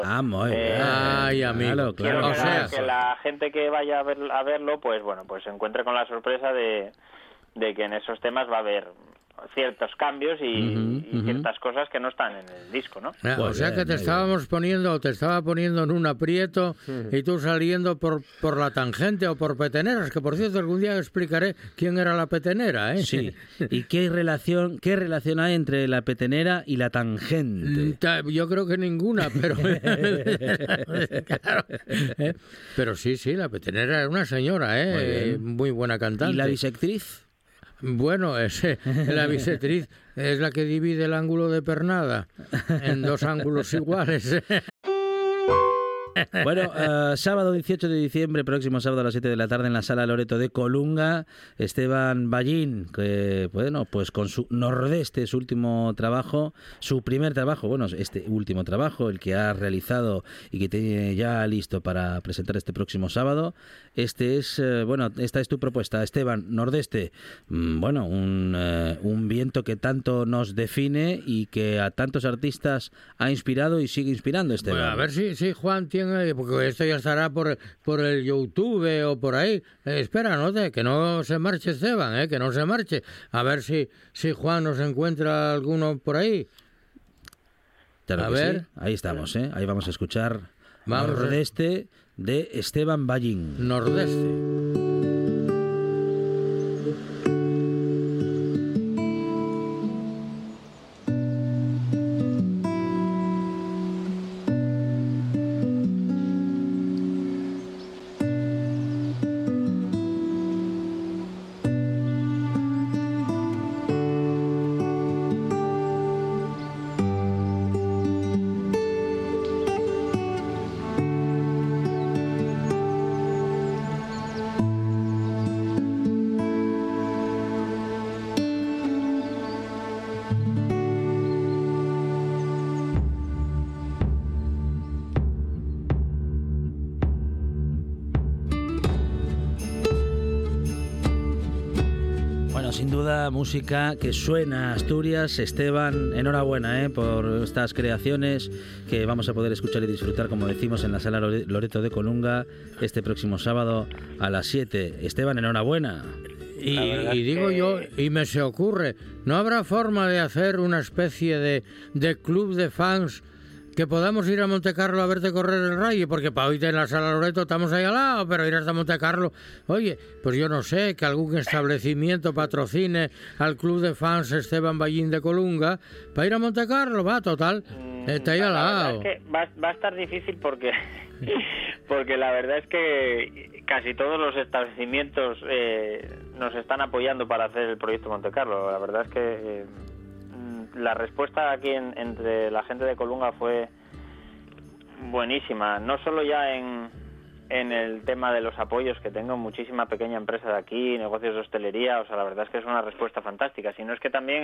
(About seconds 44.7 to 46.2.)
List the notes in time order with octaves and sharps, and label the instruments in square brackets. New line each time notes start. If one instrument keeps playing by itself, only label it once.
[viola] G4
[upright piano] B4 C6 C#6